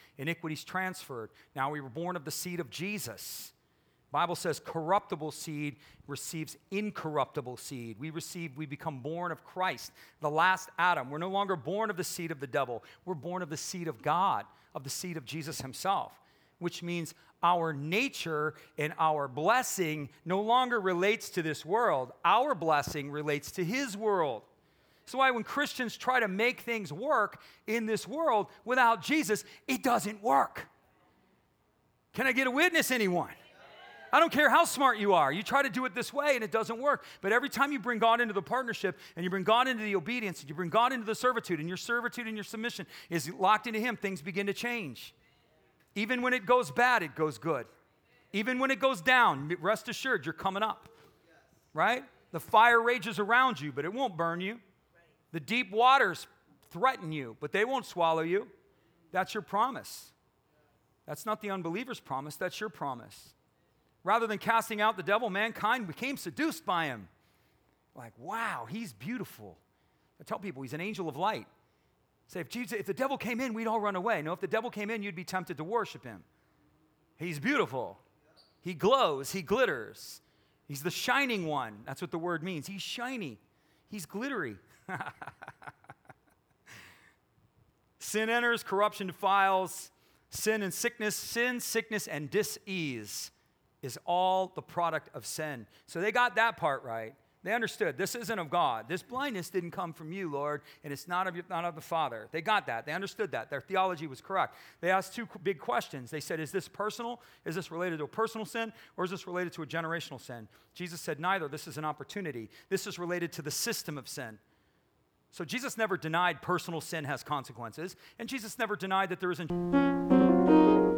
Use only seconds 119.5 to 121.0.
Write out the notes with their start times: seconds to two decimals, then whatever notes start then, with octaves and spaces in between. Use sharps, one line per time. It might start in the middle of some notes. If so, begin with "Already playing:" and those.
Already playing: F3
119.73 C#4
120.10 F#3 C4
120.20 F#3
120.29 F4
120.39 F#4
120.47 D#4 A#4
120.67 G#4
120.76 A#4